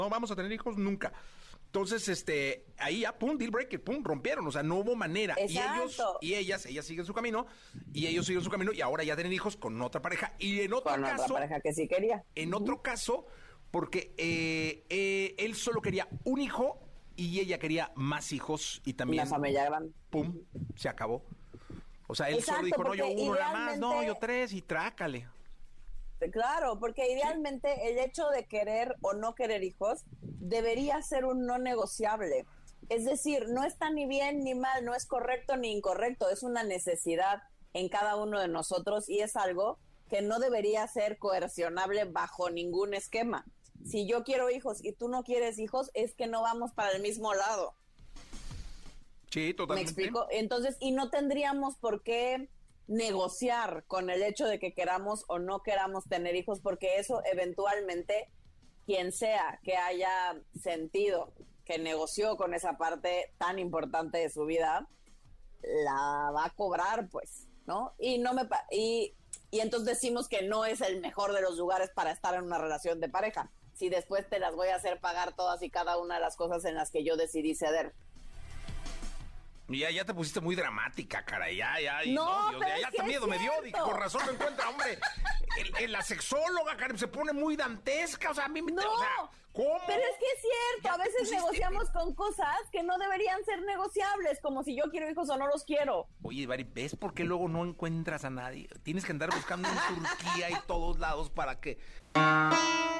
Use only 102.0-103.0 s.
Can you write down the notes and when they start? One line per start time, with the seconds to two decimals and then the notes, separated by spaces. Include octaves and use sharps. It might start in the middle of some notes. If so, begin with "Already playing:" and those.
102.15 D#3
102.51 E4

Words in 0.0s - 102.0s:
No vamos a tener hijos nunca. Entonces, este, ahí ya, pum, deal breaker, pum, rompieron. O sea, no hubo manera. Y ellos, y ellas, ellas siguen su camino, y ellos siguen su camino, y ahora ya tienen hijos con otra pareja. Y en otro Con otra caso, pareja que sí quería. en otro caso, porque eh, eh, él solo quería un hijo y ella quería más hijos y también, Una familia grande. pum, se acabó. O sea, él Exacto, solo dijo, no, yo uno nada más, no, yo tres y trácale. Claro, porque idealmente el hecho de querer o no querer hijos debería ser un no negociable. Es decir, no está ni bien ni mal, no es correcto ni incorrecto, es una necesidad en cada uno de nosotros y es algo que no debería ser coercionable bajo ningún esquema. Si yo quiero hijos y tú no quieres hijos, es que no vamos para el mismo lado. Sí, ¿Me totalmente. explico? Entonces, y no tendríamos por qué negociar con el hecho de que queramos o no queramos tener hijos, porque eso eventualmente, quien sea que haya sentido que negoció con esa parte tan importante de su vida, la va a cobrar, pues, ¿no? Y no me y, y entonces decimos que no es el mejor de los lugares para estar en una relación de pareja. si después te las voy a hacer pagar todas y cada una de las cosas en las que yo decidí ceder. Ya, ya te pusiste muy dramática, cara. Ya, ya. y No, Dios, ya, ya hasta miedo me dio. con razón no encuentra, hombre. El- el- la sexóloga, cara, se pone muy dantesca. O sea, a mí me. No, o sea, ¿cómo? pero es que es cierto, a veces pusiste- negociamos con cosas que no deberían ser negociables, como si yo quiero hijos o no los quiero. Oye, Bari, ¿ves por qué luego no encuentras a nadie? Tienes que andar buscando en Turquía y todos lados para que.